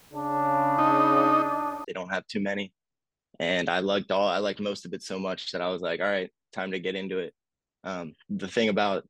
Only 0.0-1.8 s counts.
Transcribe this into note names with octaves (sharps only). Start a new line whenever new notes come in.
C#3 D4
D#4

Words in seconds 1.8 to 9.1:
They don't have too many, and I liked all. I liked most of it so much that I was like, all right, time to get into it. Um, the thing about